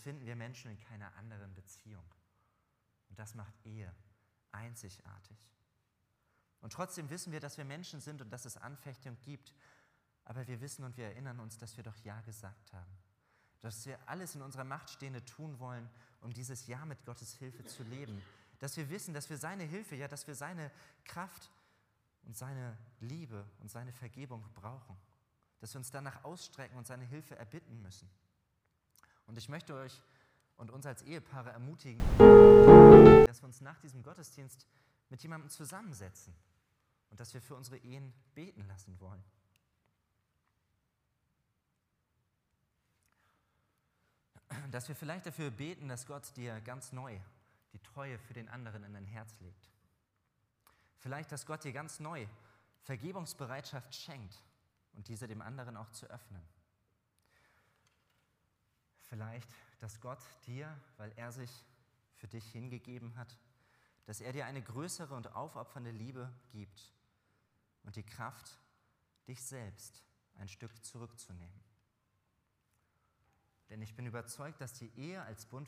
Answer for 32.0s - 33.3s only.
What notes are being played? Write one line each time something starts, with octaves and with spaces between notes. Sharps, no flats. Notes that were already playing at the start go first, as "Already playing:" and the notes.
B2 G#3 B3 G#4 A#4
D3 F3 A3 G#4 A#4
G4 A4
A4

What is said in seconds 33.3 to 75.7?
dass wir uns nach diesem Gottesdienst mit jemandem zusammensetzen und dass wir für unsere Ehen beten lassen wollen. Dass wir vielleicht dafür beten, dass Gott dir ganz neu die Treue für den anderen in dein Herz legt. Vielleicht, dass Gott dir ganz neu Vergebungsbereitschaft schenkt und diese dem anderen auch zu öffnen. Vielleicht, dass Gott dir, weil er sich für dich hingegeben hat, dass er dir eine größere und aufopfernde Liebe gibt und die Kraft, dich selbst ein Stück zurückzunehmen. Denn ich bin überzeugt, dass die Ehe als Bund